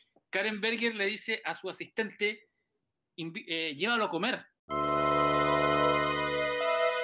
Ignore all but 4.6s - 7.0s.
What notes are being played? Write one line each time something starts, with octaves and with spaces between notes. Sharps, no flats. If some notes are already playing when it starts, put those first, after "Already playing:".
D2 B4 D#5 E5 C6 C7
E5